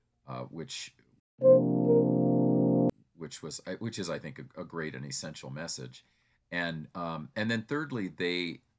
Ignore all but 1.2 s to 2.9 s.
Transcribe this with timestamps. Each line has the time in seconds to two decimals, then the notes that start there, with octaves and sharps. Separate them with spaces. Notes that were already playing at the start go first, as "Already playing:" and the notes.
1.41 C3 F3 A#3 D4 C5
1.86 A#4